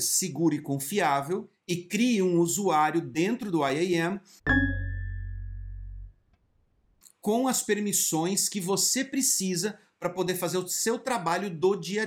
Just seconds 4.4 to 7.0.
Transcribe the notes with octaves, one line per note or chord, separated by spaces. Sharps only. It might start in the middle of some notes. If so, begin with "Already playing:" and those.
F#1 D3 C4 C#4 G#6 A6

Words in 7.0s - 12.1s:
com as permissões que você precisa para poder fazer o seu trabalho do dia a